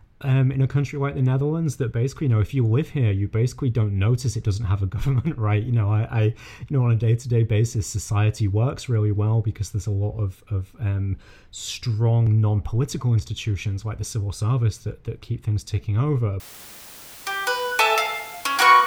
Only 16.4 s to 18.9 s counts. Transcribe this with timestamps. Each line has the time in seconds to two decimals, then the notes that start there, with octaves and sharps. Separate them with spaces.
17.27 G4
17.47 B4
17.79 A4 E5 G#5 A5
17.98 F5
18.45 C#4
18.59 A#3 F#4 B4 C#6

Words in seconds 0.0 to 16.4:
um, in a country like the Netherlands that basically, you know, if you live here, you basically don't notice it doesn't have a government, right? You know, I, I you know, on a day to day basis, society works really well because there's a lot of, of um, strong non political institutions like the civil service that, that keep things ticking over.